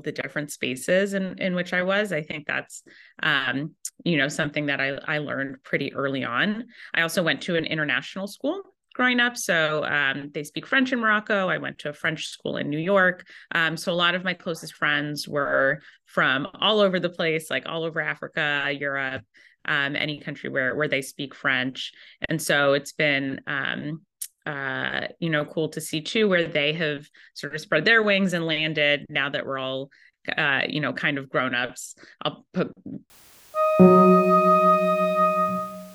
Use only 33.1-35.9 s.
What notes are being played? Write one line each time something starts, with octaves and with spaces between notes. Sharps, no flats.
D#5
F#3